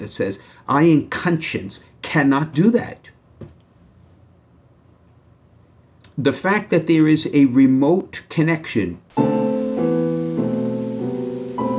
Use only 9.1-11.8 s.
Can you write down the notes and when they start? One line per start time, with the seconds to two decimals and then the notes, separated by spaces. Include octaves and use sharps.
9.17 D3 A3 C4 A5
9.77 E3 B3
10.37 B2 A3 C4
10.98 C3 F#3 B3
11.57 B2 A3 C4 B5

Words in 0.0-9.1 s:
that says, I in conscience cannot do that. The fact that there is a remote connection,